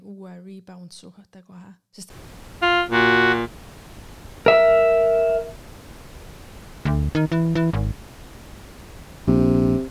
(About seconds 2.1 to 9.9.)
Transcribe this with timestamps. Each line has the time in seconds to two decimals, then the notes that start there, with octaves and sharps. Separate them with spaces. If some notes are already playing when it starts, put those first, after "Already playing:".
2.62 F4
2.91 A#2 F#4
4.46 A#4 E5
6.85 D2
7.15 D#3
7.32 E3
7.55 E3
7.73 G#1
9.28 A#1 C3